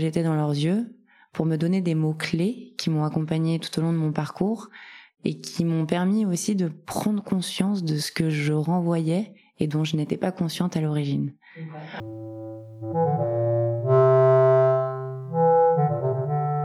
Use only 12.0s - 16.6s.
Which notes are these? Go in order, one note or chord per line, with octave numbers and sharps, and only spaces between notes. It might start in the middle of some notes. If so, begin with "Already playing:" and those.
Already playing: A2
A2
E3
D3
A#2
C3
E3
D3
A#2
C3
C3
D3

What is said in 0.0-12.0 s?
j'étais dans leurs yeux, pour me donner des mots clés qui m'ont accompagné tout au long de mon parcours et qui m'ont permis aussi de prendre conscience de ce que je renvoyais et dont je n'étais pas consciente à l'origine.